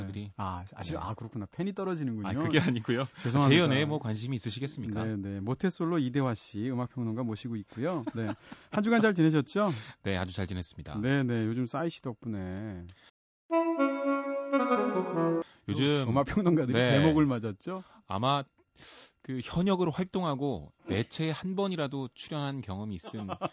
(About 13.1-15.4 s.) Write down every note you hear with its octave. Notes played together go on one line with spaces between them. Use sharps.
E4
C#4
C#4
C#4
B3
B3
G#3
F#3
E3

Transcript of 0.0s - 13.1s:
분들이 네. 아 아시 네. 아 그렇구나 팬이 떨어지는군요. 아 그게 아니고요. 죄송합니다. 제 연애에 뭐 관심이 있으시겠습니까? 네, 네. 모태솔로 이대화 씨 음악 평론가 모시고 있고요. 네. 한 주간 잘 지내셨죠? 네, 아주 잘 지냈습니다. 네, 네. 요즘 싸이 씨 덕분에